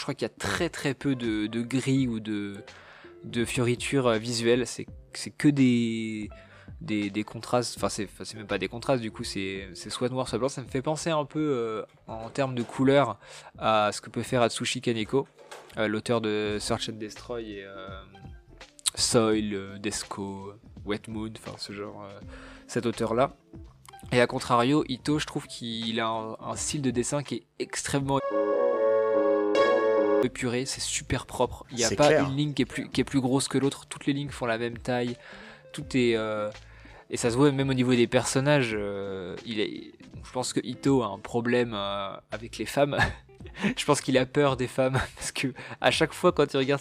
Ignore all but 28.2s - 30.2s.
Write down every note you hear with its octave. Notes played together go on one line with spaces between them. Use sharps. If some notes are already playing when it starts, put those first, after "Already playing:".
Already playing: C#5
G#2
B2
A2
G#2
A2 C#5
B2
A2
G#2